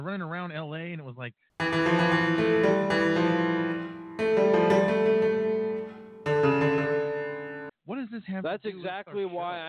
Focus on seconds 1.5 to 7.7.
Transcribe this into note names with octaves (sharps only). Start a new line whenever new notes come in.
E3
E3
F3
E3
E3
A3
G3
E3
F3
A3
G3
F3
G3
A3
A3
A3
D3
C#3
D3
D3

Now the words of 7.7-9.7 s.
what does this have? That's to do with exactly why show?